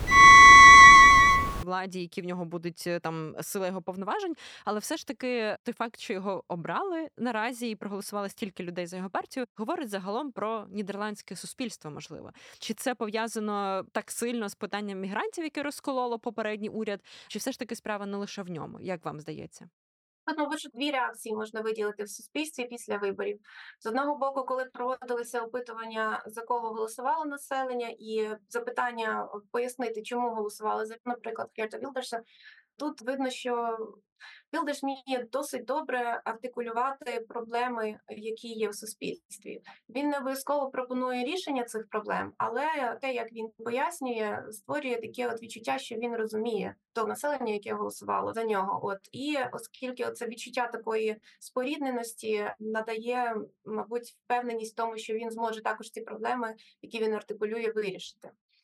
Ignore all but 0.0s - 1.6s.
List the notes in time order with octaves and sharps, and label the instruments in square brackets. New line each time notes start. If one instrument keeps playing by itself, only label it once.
[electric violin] C#6 B6